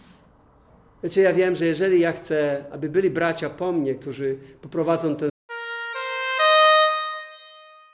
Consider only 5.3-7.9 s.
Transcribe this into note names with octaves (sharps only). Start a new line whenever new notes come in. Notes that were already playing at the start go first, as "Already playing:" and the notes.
A#4
C5
D#5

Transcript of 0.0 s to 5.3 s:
Wiecie, ja wiem, że jeżeli ja chcę, aby byli bracia po mnie, którzy poprowadzą ten